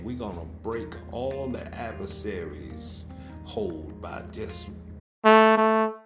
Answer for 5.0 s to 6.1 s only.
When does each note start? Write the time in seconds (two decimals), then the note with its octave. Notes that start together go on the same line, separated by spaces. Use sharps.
5.25 A3
5.57 A3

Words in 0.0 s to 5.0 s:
We're going to break all the adversaries' hold by just